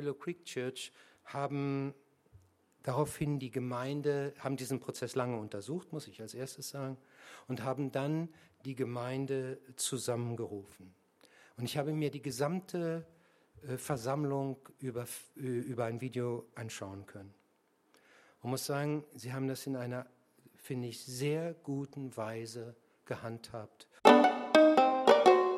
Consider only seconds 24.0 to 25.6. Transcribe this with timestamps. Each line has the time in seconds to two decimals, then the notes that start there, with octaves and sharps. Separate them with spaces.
24.05 B3 D4 A4
24.24 F#5
24.55 D#4
24.77 C4
25.07 A#4 B4 D5
25.26 F#4 C5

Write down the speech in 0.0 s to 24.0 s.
Willow Creek Church haben daraufhin die Gemeinde, haben diesen Prozess lange untersucht, muss ich als erstes sagen, und haben dann die Gemeinde zusammengerufen. Und ich habe mir die gesamte äh, Versammlung über, äh, über ein Video anschauen können. Und muss sagen, sie haben das in einer, finde ich, sehr guten Weise gehandhabt